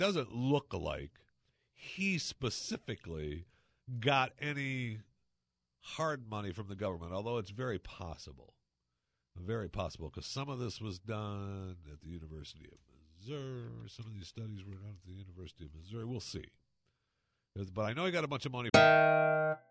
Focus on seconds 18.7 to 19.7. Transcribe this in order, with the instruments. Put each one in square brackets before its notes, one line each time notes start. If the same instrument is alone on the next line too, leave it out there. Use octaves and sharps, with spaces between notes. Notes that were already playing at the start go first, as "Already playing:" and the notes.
[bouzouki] D#3 [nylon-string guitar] E5